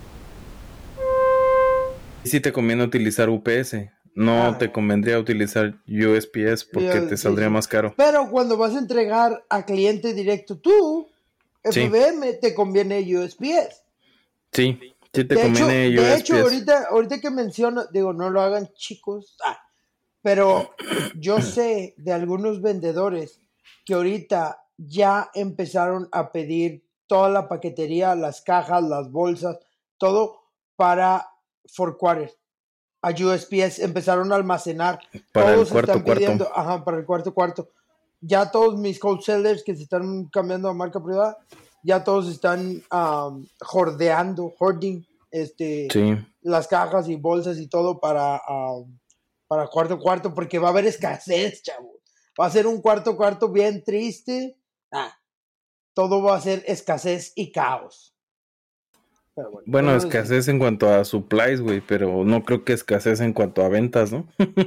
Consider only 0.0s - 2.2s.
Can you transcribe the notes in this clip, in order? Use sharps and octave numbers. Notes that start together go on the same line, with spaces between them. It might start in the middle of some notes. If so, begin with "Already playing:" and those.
C5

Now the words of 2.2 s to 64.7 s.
sí te conviene utilizar UPS. No ah. te convendría utilizar USPS porque te saldría más caro. Pero cuando vas a entregar a cliente directo tú, FBM, te conviene USPS. Sí, sí te conviene USPS. De hecho, ahorita, ahorita que menciono, digo, no lo hagan chicos, ah, pero yo sé de algunos vendedores que ahorita ya empezaron a pedir toda la paquetería, las cajas, las bolsas, todo para Four Quarter. A USPS empezaron a almacenar. Para todos el cuarto están pidiendo, cuarto. ajá, para el cuarto cuarto. Ya todos mis wholesalers que se están cambiando a marca privada, ya todos están um, jordeando, hoarding, este, Sí. las cajas y bolsas y todo para, um, para cuarto cuarto, porque va a haber escasez, chavo. Va a ser un cuarto cuarto bien triste. Ah, todo va a ser escasez y caos. Pero bueno, Bueno, pero sí. escasez en cuanto a supplies, güey, pero no creo que escasez en cuanto a ventas, ¿no?